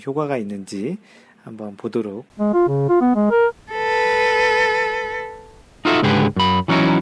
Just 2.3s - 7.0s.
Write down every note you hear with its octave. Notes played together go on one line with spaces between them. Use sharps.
G#3
F4
C#3
F4
B3
G#3
A#4
A4 B4
D#4 F4 F#4 A4 E5
C#2 G#2 D3 G4 G#4 B4
F#2 B5
E3 F#3 C#4 D#4 E4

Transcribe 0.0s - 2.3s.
효과가 있는지 한번 보도록